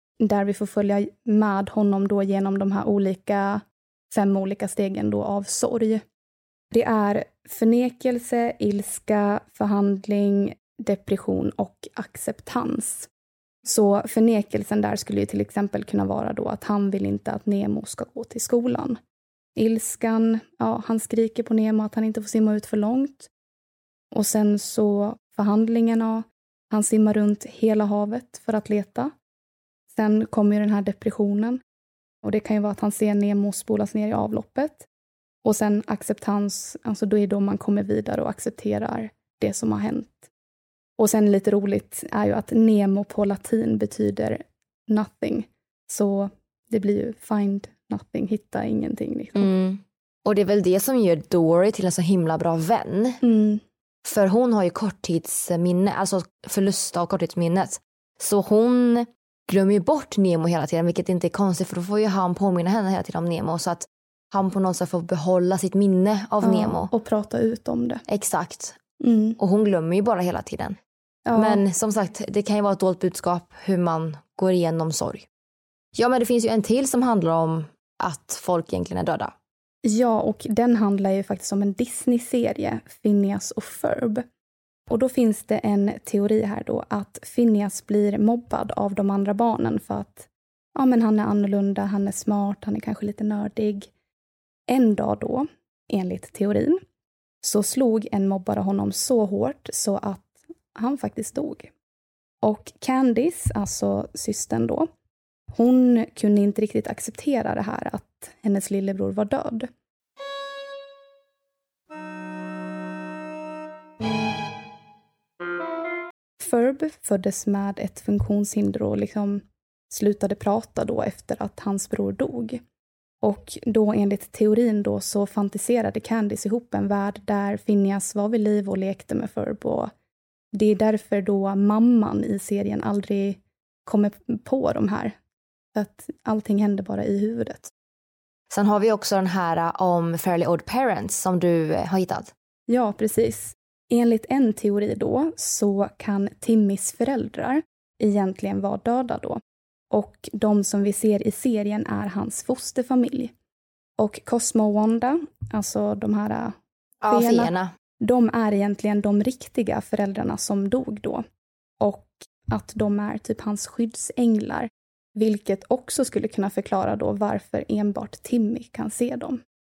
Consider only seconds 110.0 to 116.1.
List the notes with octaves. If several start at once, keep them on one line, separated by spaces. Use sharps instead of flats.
C#5
F#3 D#4 E6
A2 D#3 G#3 A3 G5 G#5 B5
F3
E4
F4